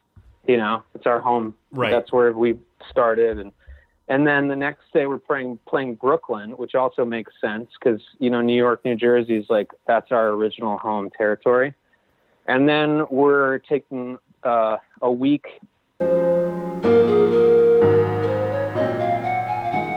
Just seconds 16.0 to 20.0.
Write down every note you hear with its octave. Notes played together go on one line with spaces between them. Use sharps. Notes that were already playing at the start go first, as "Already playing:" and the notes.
Already playing: F#2 F3 G#3 C5
G#2 F3 A#3 F4 A#4
G#4
A#4
G#1 G#2 F#3
A#4
C5
C#5
A#2 F#3 C4 D#5
F5
F#5
G#5
F5
D#3 G#3 F#5